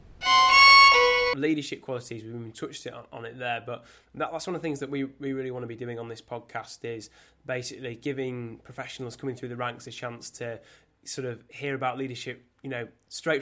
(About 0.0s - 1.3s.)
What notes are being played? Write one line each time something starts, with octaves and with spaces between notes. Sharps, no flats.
F#5 C6
C#6 F7
B4